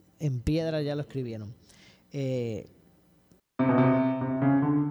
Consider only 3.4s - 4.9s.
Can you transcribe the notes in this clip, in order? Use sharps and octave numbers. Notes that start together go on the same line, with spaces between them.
C3
B2
C3
C3
C#3
D3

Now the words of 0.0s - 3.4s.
en- piedra ya lo escribieron. Eh,